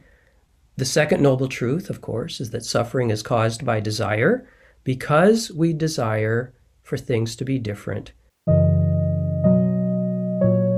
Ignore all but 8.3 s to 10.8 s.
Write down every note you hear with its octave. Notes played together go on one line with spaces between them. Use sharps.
F#2 C#3 E3 D#5
B2 F#3 D#5
A#2 F#3 C#5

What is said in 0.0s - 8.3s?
The second noble truth, of course, is that suffering is caused by desire. Because we desire for things to be different,